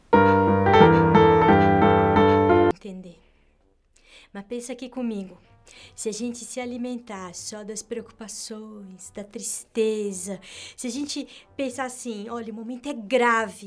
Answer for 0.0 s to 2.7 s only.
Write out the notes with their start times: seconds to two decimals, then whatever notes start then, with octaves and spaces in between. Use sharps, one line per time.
0.13 G2 A#4
0.48 G2
0.66 G4
0.73 A4
0.81 E2 A#4
1.15 E2 A4
1.42 A4
1.48 G2 G4
1.82 G2 A4
2.16 G2 A4
2.49 F4